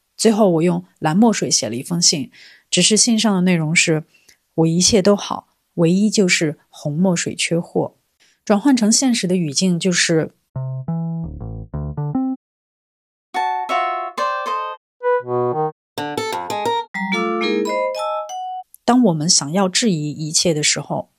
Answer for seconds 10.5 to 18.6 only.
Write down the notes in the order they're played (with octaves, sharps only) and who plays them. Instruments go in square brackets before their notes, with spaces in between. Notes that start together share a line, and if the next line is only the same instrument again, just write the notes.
[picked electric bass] C3
E3
D1
A1
D2
D3
C4
[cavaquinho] F#4 A5
F4 F#4 C#5 E5
C5 D5 G5
A4 C5 D#5
[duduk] B4
B2
D#3
[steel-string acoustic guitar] D3
A4
F2
G#3
A#4
[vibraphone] F#3 G3 A#5
A3 F4 A4 F5 D6 E6
G#3 A#3 D#4 E4 G#4 A#4
C5 D#5 B5
D#5 G#5 A5 E6
F#5